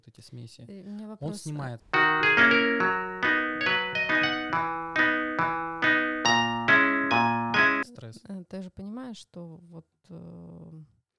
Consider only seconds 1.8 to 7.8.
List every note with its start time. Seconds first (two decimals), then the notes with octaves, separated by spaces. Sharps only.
1.94 D#3 F#4
2.23 G#4
2.37 A#3 C#4 E4
2.51 A#4
2.80 F#3
3.23 B3 D#4
3.61 C#5
3.66 F#3 B4
3.95 D#5
4.09 B3 D#4
4.15 G#5
4.23 F#5
4.53 E3
4.96 B3 D#4
5.39 E3
5.82 B3 D#4
6.25 A#2 A#5
6.68 G#3 C#4 E4
7.11 A#2 G#5
7.54 G#3 C#4 E4 G#5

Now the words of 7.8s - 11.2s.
э, стресс. э, Ты же понимаешь, что вот э,